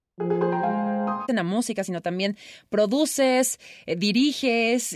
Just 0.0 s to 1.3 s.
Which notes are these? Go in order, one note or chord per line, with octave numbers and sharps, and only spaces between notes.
F3 G#4
G#4
G#4 C5
G5 A#5
G#3 F5 G#5
C6 D#6